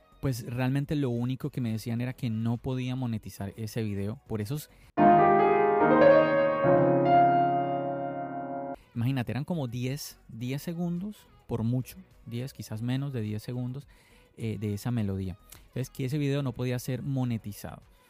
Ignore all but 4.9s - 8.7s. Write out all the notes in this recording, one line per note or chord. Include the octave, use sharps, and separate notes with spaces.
D#3 G#3 D#4 F4
G4
G#4
D#3 A#3 D#4 A#4
C5
C#5
D#5
C#3 F3 C4 D#4
F5